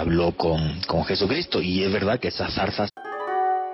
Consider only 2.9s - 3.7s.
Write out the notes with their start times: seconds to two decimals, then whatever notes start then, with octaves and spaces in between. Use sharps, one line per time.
2.97 G5
3.05 G#4
3.12 D5
3.20 B5
3.27 F#4